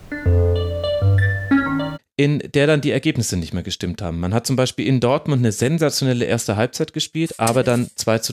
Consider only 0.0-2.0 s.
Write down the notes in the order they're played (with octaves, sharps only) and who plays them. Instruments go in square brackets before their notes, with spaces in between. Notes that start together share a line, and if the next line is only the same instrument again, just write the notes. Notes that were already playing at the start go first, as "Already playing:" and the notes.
[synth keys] D4
F2
D5
D5
G2
A6
C#4
D#3
D5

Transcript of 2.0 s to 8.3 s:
in der dann die Ergebnisse nicht mehr gestimmt haben. Man hat zum Beispiel in Dortmund eine sensationelle erste Halbzeit gespielt, aber dann 2 zu